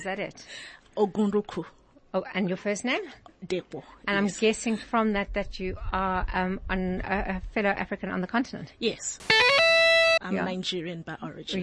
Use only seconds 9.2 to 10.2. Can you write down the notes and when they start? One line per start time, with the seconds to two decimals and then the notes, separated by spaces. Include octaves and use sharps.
9.30 A4
9.40 B4
9.50 C#5
9.59 E5